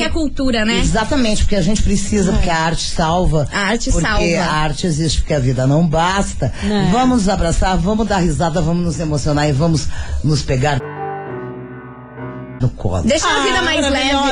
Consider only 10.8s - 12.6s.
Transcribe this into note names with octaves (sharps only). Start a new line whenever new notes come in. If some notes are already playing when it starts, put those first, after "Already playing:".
Already playing: G1 G2 D3 A4
G4
C2 B2 F#4
C2 B2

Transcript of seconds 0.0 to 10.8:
é cultura, né? Exatamente, porque a gente precisa, porque a arte salva. A arte porque salva. a arte existe porque a vida não basta. Né. Vamos nos abraçar, vamos dar risada, vamos nos emocionar e vamos nos pegar